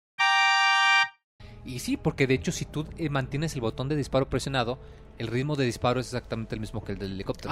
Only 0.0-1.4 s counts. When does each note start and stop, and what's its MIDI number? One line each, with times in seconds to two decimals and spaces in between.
0.19 1.02 79
0.19 1.02 82
0.19 1.02 86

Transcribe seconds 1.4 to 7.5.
Y sí, porque de hecho si tú eh, mantienes el botón de disparo presionado, el ritmo de disparo es exactamente el mismo que el del helicóptero.